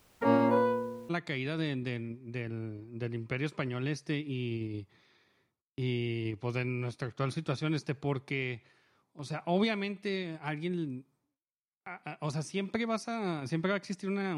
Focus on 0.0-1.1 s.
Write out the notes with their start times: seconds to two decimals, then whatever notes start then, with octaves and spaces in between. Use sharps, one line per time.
0.22 A#2 A#3 C#4 A#4
0.51 B4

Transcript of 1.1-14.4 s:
la caída de- de- del, del Imperio Español, este, y, y pues en nuestra actual situación, este, porque, o sea, obviamente alguien, o sea, siempre vas a, siempre va a existir una,